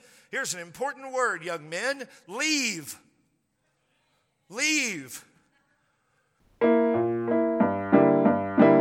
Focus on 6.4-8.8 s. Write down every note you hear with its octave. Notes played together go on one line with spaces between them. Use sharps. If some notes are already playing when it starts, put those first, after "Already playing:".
A#3 E4
A#2
A#3 E4
G2
D3 G3 A#3 E4
G2
D3 G3 A#3 E4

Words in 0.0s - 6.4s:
Here's an important word, young men leave. Leave.